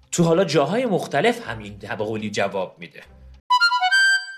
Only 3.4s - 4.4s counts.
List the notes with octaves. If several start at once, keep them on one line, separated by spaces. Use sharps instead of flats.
B5
F6
B5
F#5
G6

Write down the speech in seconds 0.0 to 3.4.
تو حالا جاهای مختلف همین به قولی جواب میده.